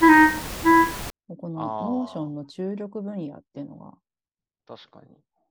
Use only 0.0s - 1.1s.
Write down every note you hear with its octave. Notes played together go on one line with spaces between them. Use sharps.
E4
D#4
E4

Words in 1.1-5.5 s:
このノーションの注力分野っていうのが、確かに。